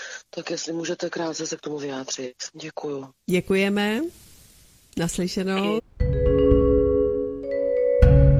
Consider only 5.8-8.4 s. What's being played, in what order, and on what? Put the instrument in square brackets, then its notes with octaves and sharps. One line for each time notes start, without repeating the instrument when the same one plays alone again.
[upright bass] C#3 [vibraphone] B4
[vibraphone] G#4
[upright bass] C#3 [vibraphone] C#4
[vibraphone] C#4
[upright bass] G#2 [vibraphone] C#4
[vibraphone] C#5
B4
C#5
[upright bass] C#3 [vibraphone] C#5